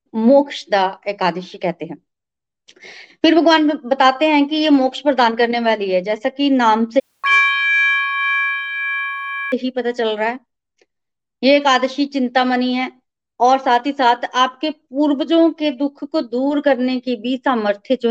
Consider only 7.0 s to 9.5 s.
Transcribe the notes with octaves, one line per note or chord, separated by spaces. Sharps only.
C#6 G#6 D7 G7